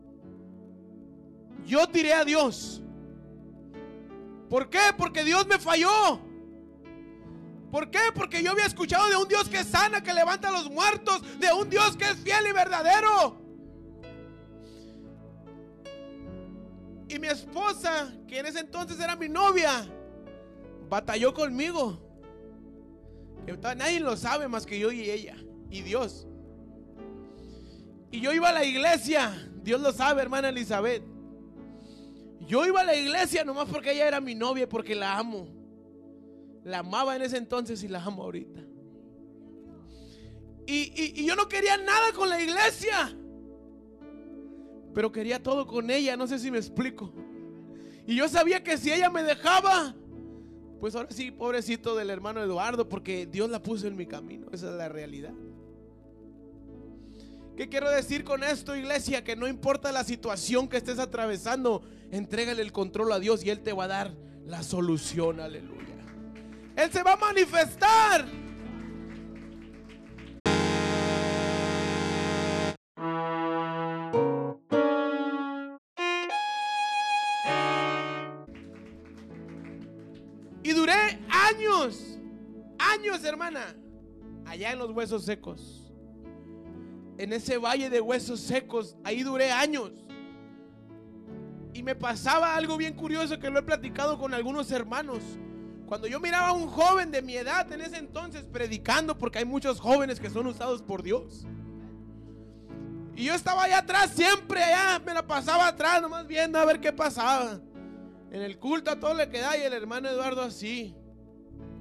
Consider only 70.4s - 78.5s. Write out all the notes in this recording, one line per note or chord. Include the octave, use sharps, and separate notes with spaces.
F2 D#3 G#3
E3
C#3 B3 A#4
C#4 D4 A#4 D5
F4
G#5
D3 D#4 F#4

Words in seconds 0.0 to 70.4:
Yo tiré a Dios. ¿Por qué? Porque Dios me falló. ¿Por qué? Porque yo había escuchado de un Dios que sana, que levanta a los muertos, de un Dios que es fiel y verdadero. Y mi esposa, que en ese entonces era mi novia, batalló conmigo. Nadie lo sabe más que yo y ella y Dios. Y yo iba a la iglesia, Dios lo sabe, hermana Elizabeth. Yo iba a la iglesia nomás porque ella era mi novia y porque la amo. La amaba en ese entonces y la amo ahorita. Y, y, yo no quería nada con la iglesia. Pero quería todo con ella, no sé si me explico. Y yo sabía que si ella me dejaba, pues ahora sí, pobrecito del hermano Eduardo, porque Dios la puso en mi camino. Esa es la realidad. ¿Qué quiero decir con esto, iglesia? Que no importa la situación que estés atravesando, entrégale el control a Dios y Él te va a dar la solución, aleluya. Él se va a manifestar.